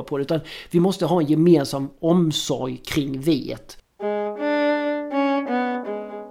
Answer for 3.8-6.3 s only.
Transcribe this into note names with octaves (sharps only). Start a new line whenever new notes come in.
G#3
D4
C#4
B3
G#3